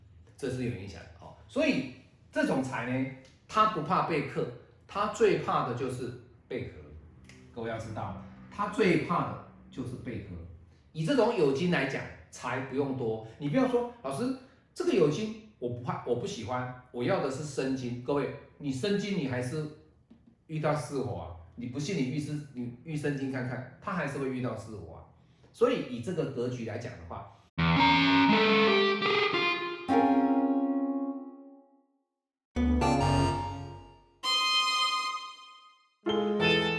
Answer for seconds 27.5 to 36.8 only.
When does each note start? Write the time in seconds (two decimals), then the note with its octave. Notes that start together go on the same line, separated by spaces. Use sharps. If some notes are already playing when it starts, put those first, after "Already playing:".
27.59 E2
27.76 C#4 A#5
28.29 G#3 A4
28.67 G4
29.02 G4 G#4
29.34 F4
29.88 C4 C#4 F4 G#4 A#4
32.56 D2 B3
32.81 C#3 F4 G#4 D5 G5 A5
33.01 G1 F#2 A#5
34.24 C6 D#6
36.06 G#3 F4 A4 G7
36.40 E2 A4 A5 D#7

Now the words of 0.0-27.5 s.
这是有影响的哦，所以这种财呢，他不怕被克，他最怕的就是被克。各位要知道，他最怕的就是被克。以这种酉金来讲，财不用多，你不要说老师这个酉金我不怕，我不喜欢，我要的是生金。各位，你生金你还是遇到巳火啊？你不信你遇生你遇生金看看，他还是会遇到巳火啊。所以以这个格局来讲的话，